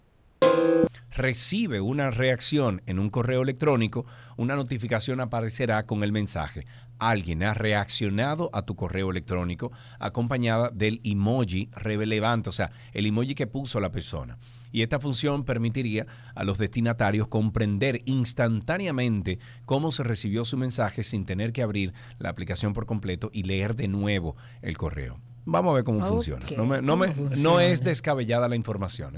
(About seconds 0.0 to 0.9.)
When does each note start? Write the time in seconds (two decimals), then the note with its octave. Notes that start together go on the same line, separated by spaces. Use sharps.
0.42 D#3 E3 C5